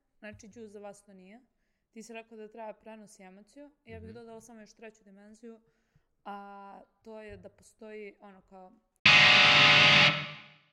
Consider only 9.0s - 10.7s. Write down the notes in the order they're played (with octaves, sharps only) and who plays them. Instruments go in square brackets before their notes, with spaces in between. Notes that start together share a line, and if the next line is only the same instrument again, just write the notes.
[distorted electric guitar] D3 G#3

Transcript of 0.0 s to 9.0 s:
Znači, džuz za vas to nije. Ti si rekao da treba prenos i emociju. Ja bih dodala samo još treću dimenziju. A to je da postoji ono kao